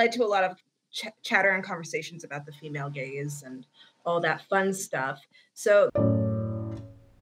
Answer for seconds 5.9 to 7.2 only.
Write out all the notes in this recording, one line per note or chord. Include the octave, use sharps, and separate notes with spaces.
F#2 A2 D5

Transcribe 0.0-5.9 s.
led to a lot of ch- chatter and conversations about the female gaze and all that fun stuff so